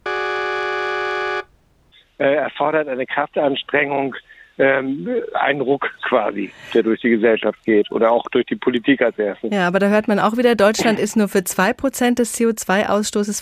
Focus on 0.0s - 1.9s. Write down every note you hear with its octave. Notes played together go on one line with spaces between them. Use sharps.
F#4 G#4 D5